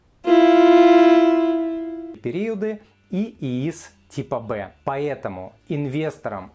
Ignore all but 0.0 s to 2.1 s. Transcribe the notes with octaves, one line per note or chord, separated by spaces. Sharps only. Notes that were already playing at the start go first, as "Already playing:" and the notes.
E4 F4